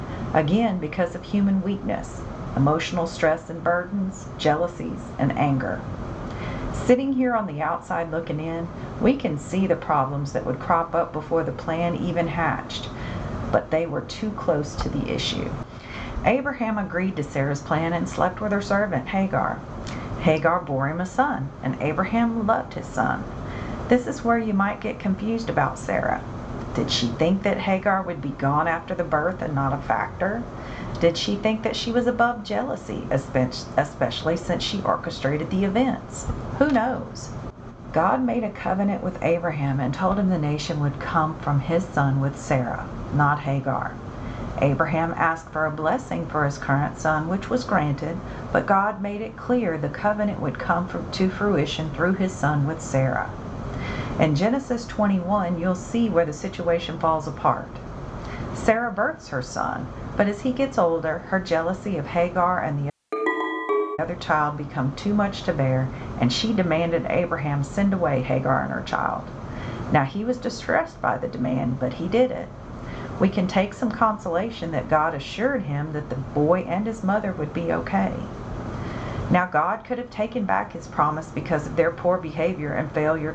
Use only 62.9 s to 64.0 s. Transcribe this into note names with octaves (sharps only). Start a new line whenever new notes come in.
A4
F#4
F#4
G#4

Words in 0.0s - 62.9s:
Again, because of human weakness, emotional stress and burdens, jealousies, and anger. Sitting here on the outside looking in, we can see the problems that would crop up before the plan even hatched, but they were too close to the issue. Abraham agreed to Sarah's plan and slept with her servant Hagar. Hagar bore him a son, and Abraham loved his son. This is where you might get confused about Sarah. Did she think that Hagar would be gone after the birth and not a factor? Did she think that she was above jealousy, especially since she orchestrated the events? Who knows? God made a covenant with Abraham and told him the nation would come from his son with Sarah, not Hagar. Abraham asked for a blessing for his current son, which was granted, but God made it clear the covenant would come to fruition through his son with Sarah. In Genesis 21, you'll see where the situation falls apart. Sarah births her son, but as he gets older, her jealousy of Hagar and the